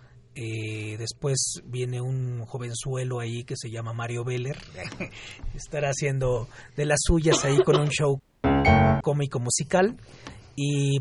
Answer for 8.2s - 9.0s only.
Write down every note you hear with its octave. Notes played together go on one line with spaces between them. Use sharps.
C#2
F#1 A3 G5 C#7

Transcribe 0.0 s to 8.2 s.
Eh, después viene un jovenzuelo ahí que se llama Mario Veller. Estará haciendo de las suyas ahí con un show